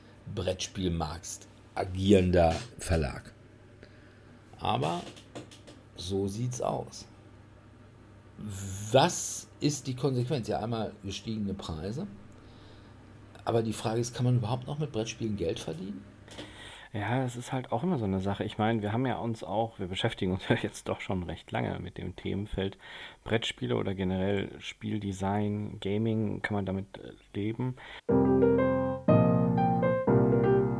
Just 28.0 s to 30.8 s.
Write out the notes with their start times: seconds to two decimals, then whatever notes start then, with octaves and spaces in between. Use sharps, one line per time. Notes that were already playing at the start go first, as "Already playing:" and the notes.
28.09 F2 C3 G3 A#4
28.25 G4
28.42 A#4
28.58 C5
29.08 C2 A#2 F3 D#5
29.58 G5
29.82 C5
30.07 C2 A#2 G3 A#4
30.32 A#4
30.44 G4